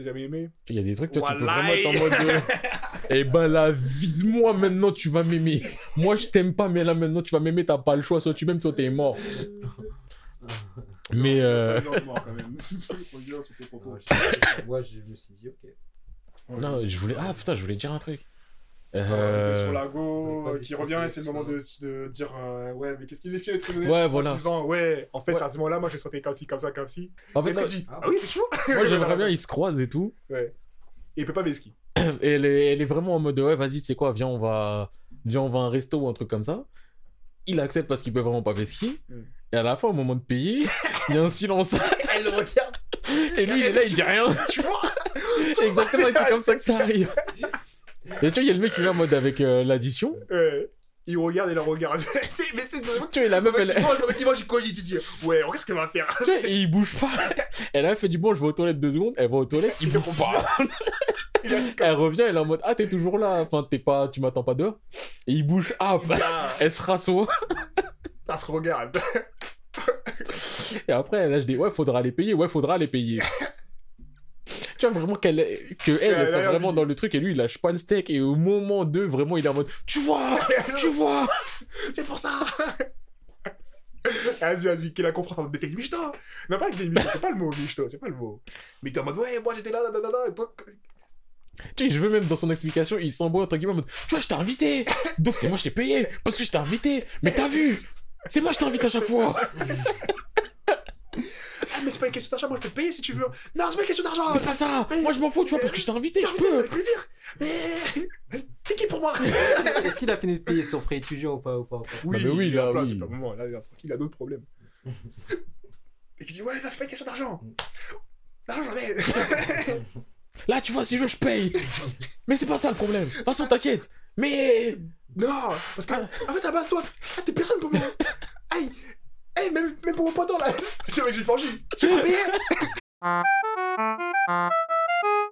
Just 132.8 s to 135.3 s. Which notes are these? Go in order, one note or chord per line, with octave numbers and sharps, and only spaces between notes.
F3
G5
A4
F#4
A3
F4
G5
F3
E5
E5
F5
G#4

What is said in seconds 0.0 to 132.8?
t'ai jamais aimé. Il y a des trucs, toi, tu peux vraiment être en mode. euh, Eh ben là, vide-moi maintenant, tu vas m'aimer. Moi, je t'aime pas, mais là maintenant, tu vas m'aimer, t'as pas le choix. Soit tu m'aimes, soit t'es mort. Mais. euh, Moi, je me suis dit Ok. Non, je voulais. Ah putain, je voulais dire un truc. Euh, Euh, sur Lago euh, qui revient et c'est le moment de, de dire euh, ouais mais qu'est-ce qu'il est très honnête Ouais, en voilà. disant ouais en fait Ouais. à ce moment là moi je sentais comme ci comme ça comme ci En fait, et non, il dit Ah, ah oui c'est chaud moi j'aimerais bien, ils se croisent et tout. ouais et il peut pas Veski Et elle est, elle est vraiment en mode ouais, vas-y, tu sais quoi, viens, on va, viens, on va à un resto ou un truc comme ça. Il accepte parce qu'il peut vraiment pas vesquiller. Mm. Et à la fin, au moment de payer, il y a un silence. elle le regarde Et lui, il est là, il dit rien. tu vois Exactement, c'est comme ça que ça arrive. Et tu vois, il y a le mec qui vient en mode avec euh, l'addition. Ouais. Il regarde et la regarde. C'est- mais c'est de. Tu vois, et la meuf, elle, Moi, je mange, cogite, il dit Ouais, regarde ce qu'elle va faire. tu vois, et il bouge pas. Elle a fait du bon, je vais aux toilettes deux secondes. Elle va aux toilettes, il bouge pas. Il a dit comme Elle revient, elle est en mode Ah, t'es toujours là. Enfin, t'es pas, tu m'attends pas dehors. Et il bouge, hop. ça. Elle se rassoit. Ça se regarde. Et après, là, je dis Ouais, faudra les payer. Ouais, faudra les payer. Tu vois vraiment qu'elle est- que elle, d'ailleurs, vraiment dans le truc et lui il lâche pas le steak et au moment de vraiment il est en mode tu vois tu vois! C'est pour ça Vas-y, vas-y, qu'il a compris ça détective Michto. Non, pas avec des c'est pas le mot, Michto, c'est pas le mot. Mais t'es en mode, ouais, moi j'étais là, là, là, là, là, et toi- Tu sais, je veux même dans son explication, il s'emboîte entre guillemets en mode Tu vois, je t'ai invité. Donc c'est moi, je t'ai payé Parce que je t'ai invité. Mais t'as vu C'est moi, je t'invite à chaque fois mais c'est pas une question d'argent, moi je peux te payer si tu veux. Non, c'est pas une question d'argent C'est pas ça Moi, je m'en fous, tu vois, parce que je t'ai invité, je peux avec plaisir Mais. T'es qui pour moi? Est-ce qu'il a fini de payer son prêt étudiant ou pas, ou pas mais oui, là, place, oui. pas moment, là, il a- il a d'autres problèmes. Et qui dit, ouais, là, c'est pas une question d'argent. L'argent, j'en ai. Là, tu vois, si je veux, je paye Mais c'est pas ça le problème De toute façon, t'inquiète Mais... Non, parce que, en fait, à base, toi, ah, t'es personne pour moi. Aïe, aïe, même, même pour mon poteau, là. C'est vrai que j'ai franchi. J'ai pas payé.